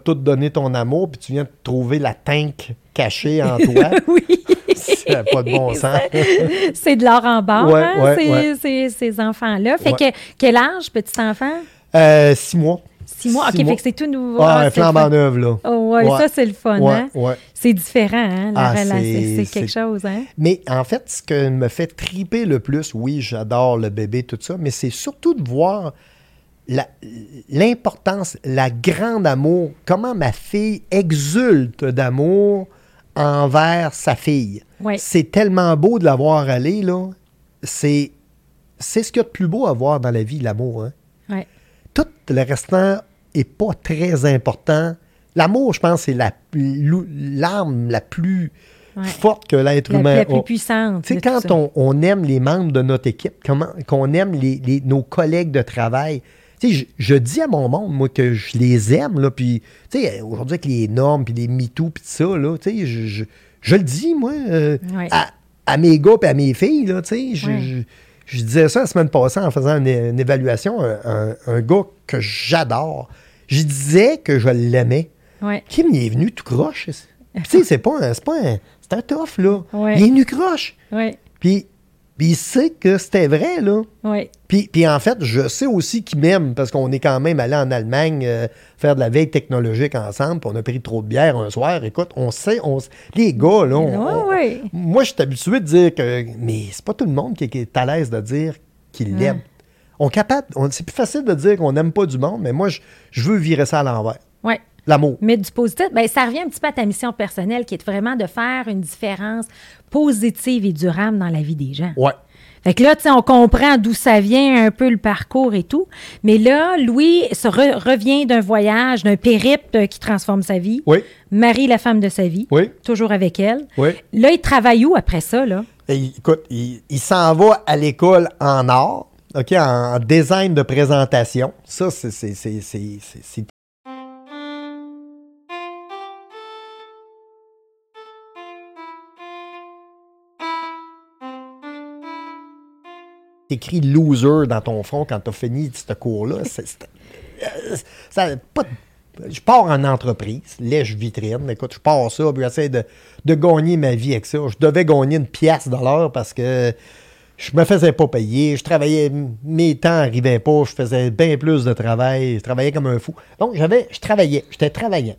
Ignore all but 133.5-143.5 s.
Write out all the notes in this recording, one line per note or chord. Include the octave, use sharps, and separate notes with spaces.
C4
D4
F4
G4
A4
A4
F4
E4
F4
E4
C4
D4
E4
F4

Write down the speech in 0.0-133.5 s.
tout donné ton amour, puis tu viens de trouver la tank cachée en toi. oui. Ça n'a pas de bon sens. c'est de l'or en barre, Ouais, hein, ouais, ces, ouais. ces- ces enfants-là. Fait que, quel âge, petit enfant? Euh, six mois. Six mois. OK, fait que c'est tout nouveau. Ah, Ah, un c'est flambe en œuvre, là. Oh, ouais, Ouais. ça, c'est le fun, Ouais, hein? ouais. C'est différent, hein, la Ah, relation. c'est- C'est c'est c'est- quelque chose, hein? Mais en fait, ce que me fait triper le plus, oui, j'adore le bébé, tout ça, mais c'est surtout de voir l'importance, la grande amour, comment ma fille exulte d'amour envers sa fille. C'est tellement beau de la voir aller, là. C'est, c'est ce qu'il y a de plus beau à voir dans la vie, l'amour. Hein? Tout le restant est pas très important. L'amour, je pense, c'est la, l'arme la plus Ouais. forte que l'être La, humain la plus puissante. Tu sais, quand on, on aime les membres de notre équipe, comment, qu'on aime les, les- nos collègues de travail, je, je dis à mon monde, moi, que je les aime, là, puis, tu sais, aujourd'hui, avec les normes, puis les MeToo, puis tout ça, là, tu sais, je, je, je le dis, moi, euh, à, à mes gars et à mes filles, là, tu sais, je, disais ça la semaine passée en faisant une, une évaluation, un, un- un gars que j'adore, je disais que je l'aimais. Ouais. Kim, il est venu tout croche. Tu sais, c'est pas un, c'est pas un, c'est un tough, là. Il est venu croche. Puis, puis il sait que c'était vrai, là. Ouais. Puis, puis en fait, je sais aussi qu'il m'aime parce qu'on est quand même allé en Allemagne euh, faire de la veille technologique ensemble. Puis on a pris trop de bière un soir. Écoute, on sait, on, les gars, là, on- ouais. moi, je suis habitué de dire que. Mais c'est pas tout le monde qui, qui est à l'aise de dire qu'il l'aime. On est capable. on- c'est plus facile de dire qu'on n'aime pas du monde, mais moi, je, je veux virer ça à l'envers. Ouais. L'amour. Mais du positif, ben, ça revient un petit peu à ta mission personnelle qui est vraiment de faire une différence positive et durable dans la vie des gens. Ouais. Fait que là, tu sais, on comprend d'où ça vient un peu le parcours et tout. Mais là, Louis se re- revient d'un voyage, d'un périple qui transforme sa vie. Oui. Marie, la femme de sa vie. Oui. Toujours avec elle. Oui. Là, il travaille où après ça, là? Et écoute, il, il s'en va à l'école en art, OK, en design de présentation. Ça, c'est,